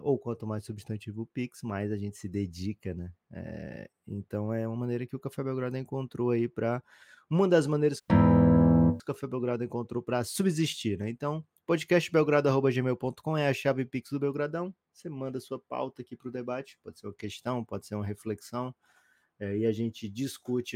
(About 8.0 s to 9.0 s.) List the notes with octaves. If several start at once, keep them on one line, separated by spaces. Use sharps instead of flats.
E2 G#2 E3